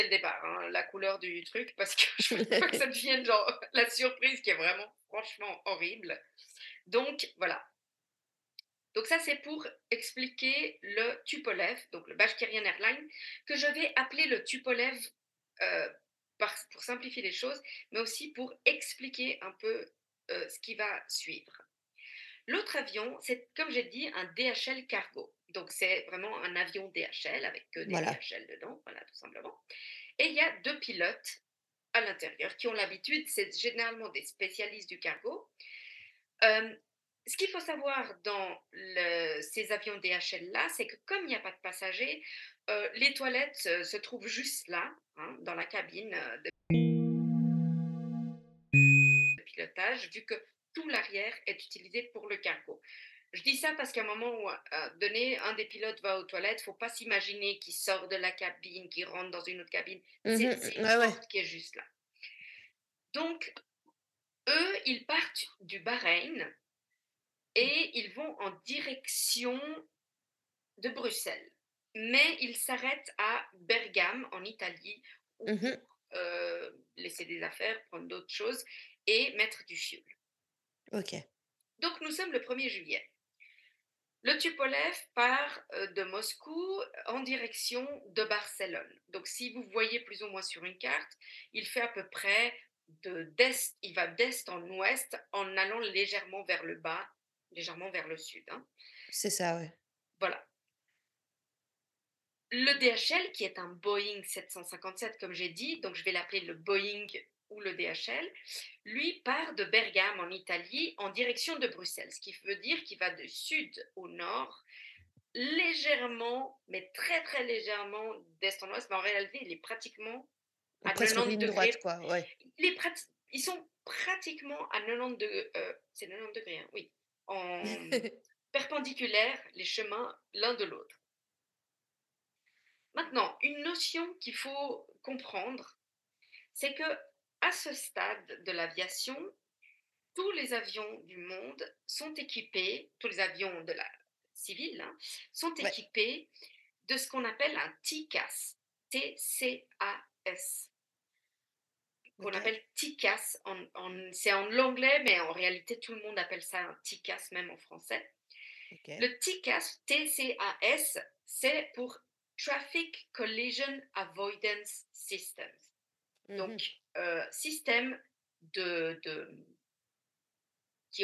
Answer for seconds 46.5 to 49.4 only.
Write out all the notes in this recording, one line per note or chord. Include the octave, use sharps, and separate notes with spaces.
E3 A#3
C#3 D#7